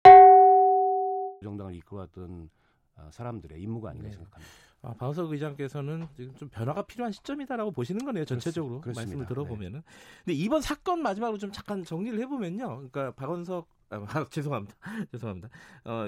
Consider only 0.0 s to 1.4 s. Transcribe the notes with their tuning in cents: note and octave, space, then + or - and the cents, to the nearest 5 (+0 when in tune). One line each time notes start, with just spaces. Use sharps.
G4 +0 F#5 +0